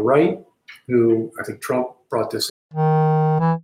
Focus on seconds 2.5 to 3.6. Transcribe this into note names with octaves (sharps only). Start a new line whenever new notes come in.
D#3
E3